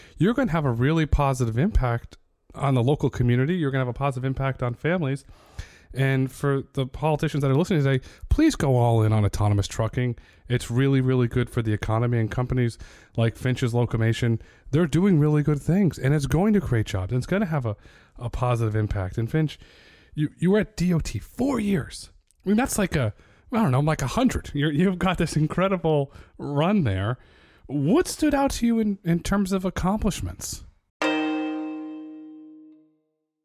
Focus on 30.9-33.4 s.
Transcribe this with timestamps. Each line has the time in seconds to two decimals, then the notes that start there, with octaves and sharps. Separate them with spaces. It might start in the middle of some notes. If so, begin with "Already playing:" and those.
31.02 D#3 C5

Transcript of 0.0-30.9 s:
You're going to have a really positive impact on the local community. You're going to have a positive impact on families. And for the politicians that are listening today, please go all in on autonomous trucking. It's really, really good for the economy and companies like Finch's Locomation. They're doing really good things and it's going to create jobs and it's going to have a, a positive impact. And Finch, you, you were at DOT four years. I mean, that's like a, I don't know, like a hundred. You've got this incredible run there. What stood out to you in, in terms of accomplishments?